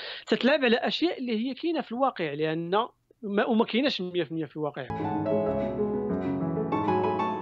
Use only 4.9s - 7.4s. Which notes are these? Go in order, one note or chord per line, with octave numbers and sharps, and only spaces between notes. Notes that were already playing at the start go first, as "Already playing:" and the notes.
Already playing: A1 G#5 B5
G#2
F#5 A5
D#3
G#3 C#5 E5
C#2 C#5 E5
B2
G#3
B3
F#2
C#3
E3
A3
G#2 A5 C#6
F#3 G#5 B5
A3 G#5 B5
A5 C#6